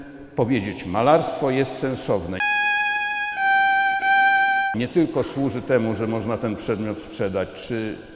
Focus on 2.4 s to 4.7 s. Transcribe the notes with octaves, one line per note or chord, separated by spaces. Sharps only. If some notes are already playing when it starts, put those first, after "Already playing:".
Already playing: G#5
G5
G5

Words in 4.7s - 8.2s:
Nie tylko służy temu, że można ten przedmiot sprzedać, czy